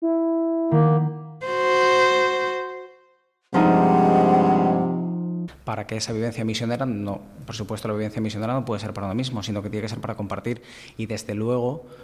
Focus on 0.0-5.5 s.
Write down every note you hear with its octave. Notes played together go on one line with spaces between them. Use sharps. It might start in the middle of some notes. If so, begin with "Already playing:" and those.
E4
D#3 A#3 B3
F#4 C5
G2 C3 F3 G#3 D#4 F#5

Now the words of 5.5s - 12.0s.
para que esa vivencia misionera, no, por supuesto la vivencia misionera no puede ser para uno mismo, sino que tiene que ser para compartir y desde luego